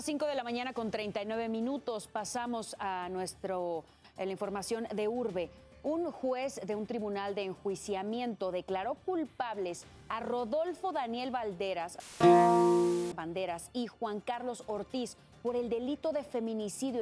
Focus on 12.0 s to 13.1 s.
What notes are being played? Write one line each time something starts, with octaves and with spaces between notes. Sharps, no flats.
F3 A#3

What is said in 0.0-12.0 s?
5 de la mañana con 39 minutos. Pasamos a nuestro la información de Urbe. Un juez de un tribunal de enjuiciamiento declaró culpables a Rodolfo Daniel Valderas,